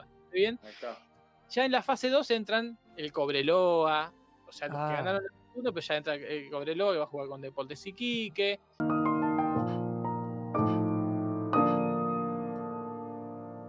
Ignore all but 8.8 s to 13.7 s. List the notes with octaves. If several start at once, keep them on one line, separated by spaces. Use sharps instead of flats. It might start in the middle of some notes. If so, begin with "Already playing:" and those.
Already playing: D#3 A#3 D#4 F6
D#6
C6
A5
G5
A#2 F3 A#3
A#5
A2 F3 A3 D#4 D6
D3 F3 A#3 D4 D#6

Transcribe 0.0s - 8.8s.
bastante bien. Ya en la fase 2 entran el Cobreloa, o sea, los Ah. que ganaron el uno, pero ya entra el Cobreloa que va a jugar con Deportes Iquique,